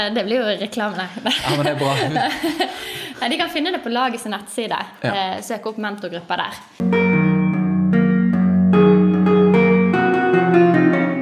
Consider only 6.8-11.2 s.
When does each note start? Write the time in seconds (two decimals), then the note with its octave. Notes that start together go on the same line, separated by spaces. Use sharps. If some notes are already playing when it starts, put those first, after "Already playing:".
Already playing: F#2 A#3
6.93 A#4
7.13 D#3
7.53 F#2
7.93 A#3
8.33 F#2
8.73 D#3 G#4
9.13 F#2
9.26 G#4
9.54 A#3 A#4
9.93 C3 F#4
10.14 F#4
10.33 F3 F#4
10.54 F4
10.74 C3 D#4
10.93 C#4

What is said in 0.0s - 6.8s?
det blir jo reklame, det. Ja, men det er bra. Nei, De kan finne det på lagets nettside. Ja. Eh, søke opp mentorgrupper der.